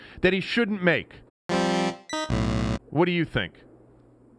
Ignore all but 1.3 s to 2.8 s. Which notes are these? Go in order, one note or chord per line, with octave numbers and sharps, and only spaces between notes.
F3 G3 C4
D#4 B6
B1 A2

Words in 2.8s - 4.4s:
What do you think?